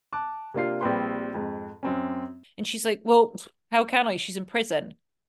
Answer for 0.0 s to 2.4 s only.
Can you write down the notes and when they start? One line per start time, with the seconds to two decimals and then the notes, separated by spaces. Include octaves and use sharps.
0.13 A5 D6 F#6
0.54 C3 A#3 D4 F4 C7
0.81 A#1 G3 C4 G4 B4 C6
1.34 F2 G#2
1.83 F#2 C4 C#4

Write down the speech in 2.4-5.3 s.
And she's like, well, how can I? She's in prison.